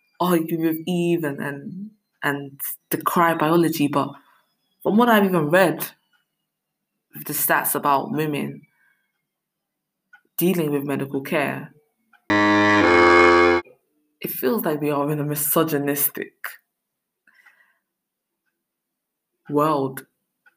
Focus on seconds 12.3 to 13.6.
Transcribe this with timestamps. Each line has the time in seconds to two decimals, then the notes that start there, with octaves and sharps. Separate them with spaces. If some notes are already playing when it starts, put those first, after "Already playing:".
Already playing: G#2
12.82 F2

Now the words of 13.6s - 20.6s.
it feels like we are in a misogynistic world